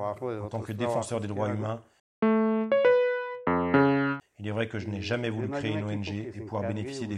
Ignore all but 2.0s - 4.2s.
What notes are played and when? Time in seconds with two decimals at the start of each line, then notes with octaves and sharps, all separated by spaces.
2.22 A3
2.72 C#5
2.85 B4
3.47 F2
3.74 C#3